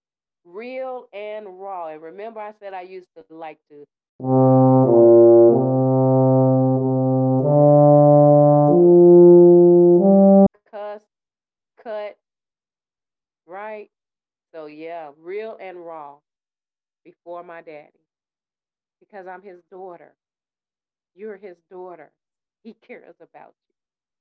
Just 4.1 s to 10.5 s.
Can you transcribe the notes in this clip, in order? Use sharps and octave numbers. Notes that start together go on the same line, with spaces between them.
C3
A#2
C3
C3
D3
F3
G3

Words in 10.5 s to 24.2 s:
cuss, cut, right? So yeah, real and raw before my daddy. Because I'm his daughter. You're his daughter. He cares about you.